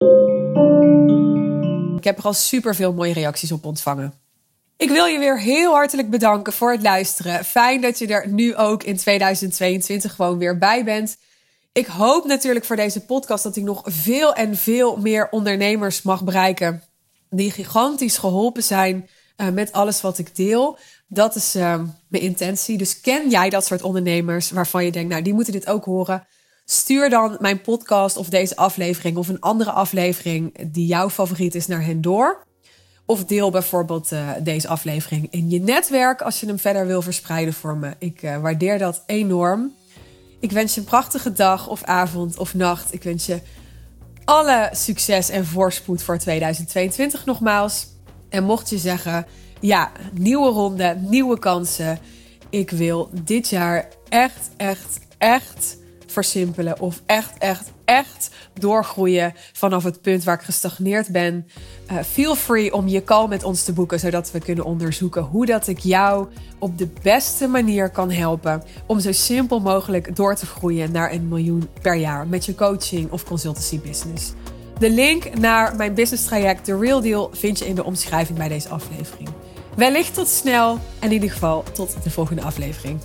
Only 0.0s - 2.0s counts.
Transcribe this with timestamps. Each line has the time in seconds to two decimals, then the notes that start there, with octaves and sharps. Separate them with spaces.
0.01 G#3 C5
0.28 D3
0.55 F3 D4
0.82 D3
1.09 G#3
1.36 D3
1.63 F3